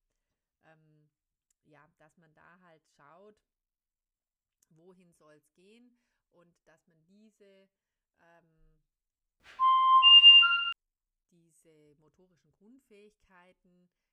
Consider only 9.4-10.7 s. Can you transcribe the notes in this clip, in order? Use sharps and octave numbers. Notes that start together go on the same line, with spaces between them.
C6
F7
F6